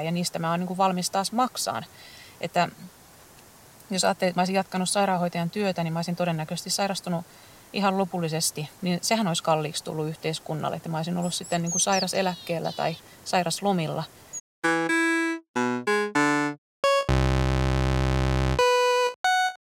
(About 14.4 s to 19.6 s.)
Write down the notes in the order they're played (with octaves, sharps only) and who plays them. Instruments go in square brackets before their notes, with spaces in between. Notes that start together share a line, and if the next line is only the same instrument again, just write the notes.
[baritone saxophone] E3
E4
B2
G#3
D3
[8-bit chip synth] C#5
C2
B4
F#5